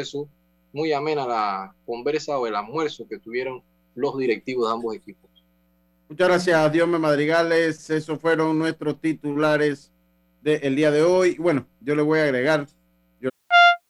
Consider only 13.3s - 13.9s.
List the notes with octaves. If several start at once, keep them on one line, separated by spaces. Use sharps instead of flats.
F5